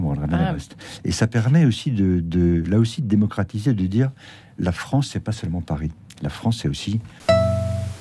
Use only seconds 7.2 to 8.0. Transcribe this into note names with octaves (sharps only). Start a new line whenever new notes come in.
F#2 A#2 E5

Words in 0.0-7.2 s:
On le ramène à ah. Brest. Et ça permet aussi de, là aussi, de démocratiser, de dire, la France, c'est pas seulement Paris. La France, c'est aussi